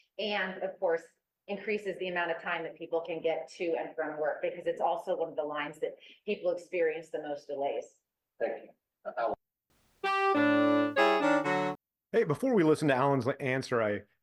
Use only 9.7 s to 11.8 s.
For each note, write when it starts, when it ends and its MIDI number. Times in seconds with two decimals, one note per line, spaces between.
10.04 10.30 67
10.35 10.87 45
10.35 10.87 62
10.97 11.17 55
10.97 11.17 64
10.97 11.17 68
10.97 11.17 73
11.21 11.38 51
11.21 11.38 61
11.21 11.38 62
11.45 11.68 50
11.45 11.68 54
11.45 11.68 66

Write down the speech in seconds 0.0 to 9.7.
And of course, increases the amount of time that people can get to and from work because it's also one of the lines that people experience the most delays. Thank you.